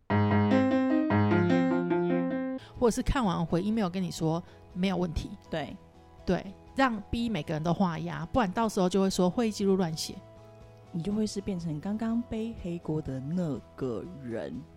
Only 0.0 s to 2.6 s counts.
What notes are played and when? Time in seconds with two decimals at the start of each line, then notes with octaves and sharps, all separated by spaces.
0.10 G#2
0.31 G#2
0.51 C4
0.71 C4
0.90 D#4
1.10 G#2
1.31 F3
1.50 C4
1.71 F3
1.90 F3
2.10 C4
2.30 C4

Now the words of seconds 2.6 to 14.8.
或者是看完回 email 跟你说 没有问题，对，对，让逼每个人都画押，不然到时候就会说会议记录乱写。你就会是变成刚刚背黑锅的那个人。